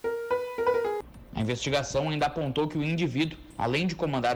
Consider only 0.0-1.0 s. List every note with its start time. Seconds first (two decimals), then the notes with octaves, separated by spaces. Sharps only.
0.04 A#4
0.31 B4
0.58 A#4
0.67 B4
0.74 A#4
0.85 G#4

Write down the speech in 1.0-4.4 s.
A investigação ainda apontou que o indivíduo, além de comandar